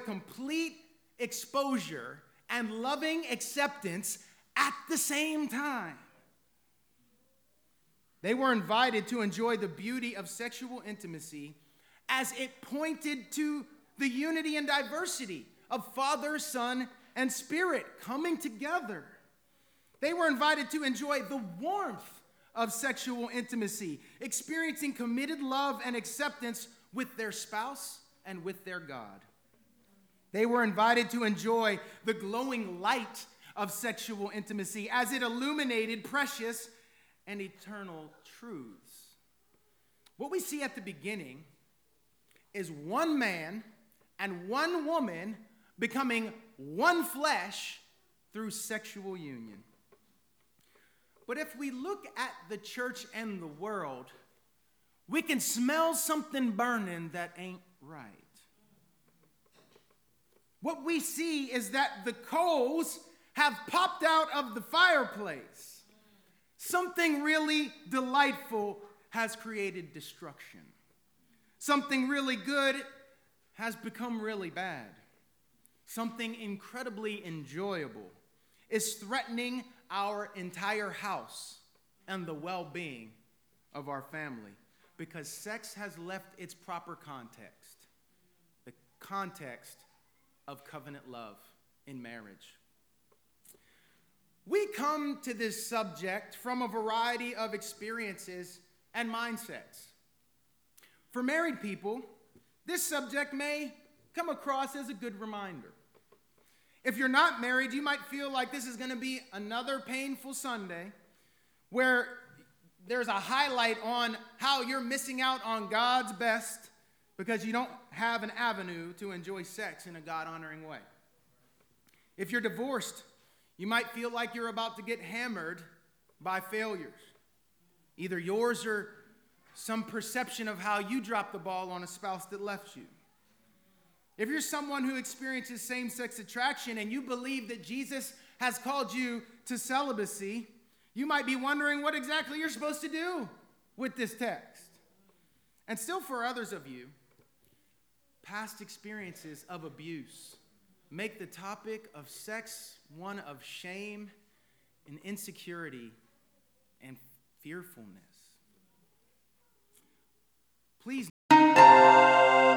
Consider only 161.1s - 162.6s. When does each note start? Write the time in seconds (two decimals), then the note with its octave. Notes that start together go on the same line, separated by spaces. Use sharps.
161.31 D#4
161.56 C3 C5 F5 A5 A#5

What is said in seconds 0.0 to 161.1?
complete exposure and loving acceptance at the same time. They were invited to enjoy the beauty of sexual intimacy as it pointed to the unity and diversity of Father, Son, and Spirit coming together. They were invited to enjoy the warmth of sexual intimacy, experiencing committed love and acceptance with their spouse and with their God. They were invited to enjoy the glowing light of sexual intimacy as it illuminated precious and eternal truths. What we see at the beginning is one man and one woman becoming one flesh through sexual union. But if we look at the church and the world, we can smell something burning that ain't right. What we see is that the coals have popped out of the fireplace. Something really delightful has created destruction. Something really good has become really bad. Something incredibly enjoyable is threatening our entire house and the well being of our family because sex has left its proper context the context of covenant love in marriage. We come to this subject from a variety of experiences and mindsets. For married people, this subject may come across as a good reminder. If you're not married, you might feel like this is going to be another painful Sunday where there's a highlight on how you're missing out on God's best because you don't have an avenue to enjoy sex in a God honoring way. If you're divorced, you might feel like you're about to get hammered by failures, either yours or some perception of how you dropped the ball on a spouse that left you. If you're someone who experiences same sex attraction and you believe that Jesus has called you to celibacy, you might be wondering what exactly you're supposed to do with this text. And still, for others of you, past experiences of abuse make the topic of sex one of shame and insecurity and fearfulness. Please